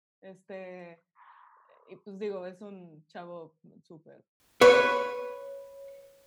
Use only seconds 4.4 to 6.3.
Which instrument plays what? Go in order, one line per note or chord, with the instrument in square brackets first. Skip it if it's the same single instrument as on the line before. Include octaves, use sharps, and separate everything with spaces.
[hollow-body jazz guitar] B4 C#5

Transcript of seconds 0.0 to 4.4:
este, y pues digo, es un chavo súper